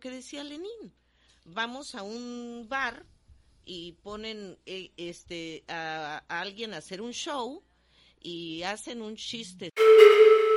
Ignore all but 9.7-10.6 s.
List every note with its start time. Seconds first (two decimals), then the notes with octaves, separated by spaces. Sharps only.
9.78 A4
9.98 G#4
10.10 A4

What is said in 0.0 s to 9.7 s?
que decía Lenin. Vamos a un bar y ponen eh, este a, alguien a hacer un show y hacen un chiste